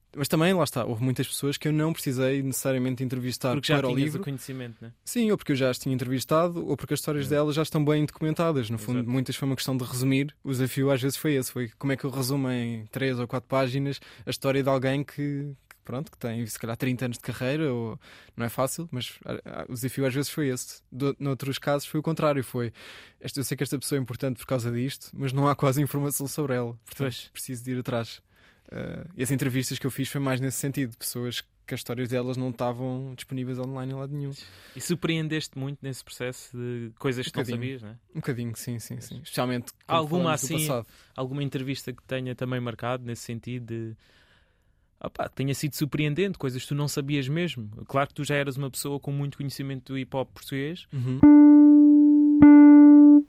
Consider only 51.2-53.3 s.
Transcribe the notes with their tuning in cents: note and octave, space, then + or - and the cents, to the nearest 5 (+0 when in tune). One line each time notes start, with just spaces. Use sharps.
D4 +5
D4 -5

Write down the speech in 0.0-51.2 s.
Mas também, lá está, houve muitas pessoas que eu não precisei necessariamente entrevistar Porque já para o tinhas livro. o conhecimento, né? Sim, ou porque eu já as tinha entrevistado, ou porque as histórias É. delas já estão bem documentadas. No fundo, Exato. muitas foi uma questão de resumir. O desafio às vezes foi esse: foi como é que eu resumo em três ou quatro páginas a história de alguém que, pronto, que tem se calhar 30 anos de carreira, ou não é fácil, mas o desafio às vezes foi esse. Do, noutros casos foi o contrário: foi eu sei que esta pessoa é importante por causa disto, mas não há quase informação sobre ela. Portanto, Pois. preciso de ir atrás. Ah, e as entrevistas que eu fiz foi mais nesse sentido: pessoas que as histórias delas não estavam disponíveis online em lado nenhum. E surpreendeste muito nesse processo de coisas que Um não sabias, né? Um bocadinho, sim, sim, sim. Especialmente Alguma assim? passado. Alguma entrevista que tenha também marcado nesse sentido de. Opá, tenha sido surpreendente, coisas que tu não sabias mesmo. Claro que tu já eras uma pessoa com muito conhecimento do hip hop português, Uhum.